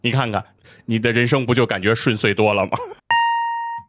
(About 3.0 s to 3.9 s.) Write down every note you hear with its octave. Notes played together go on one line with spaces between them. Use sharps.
A#5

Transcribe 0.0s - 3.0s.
你看看，你的人生不就感觉顺遂多了吗？